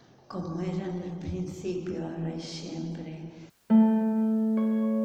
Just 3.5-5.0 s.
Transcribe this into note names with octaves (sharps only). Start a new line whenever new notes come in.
A3
C#5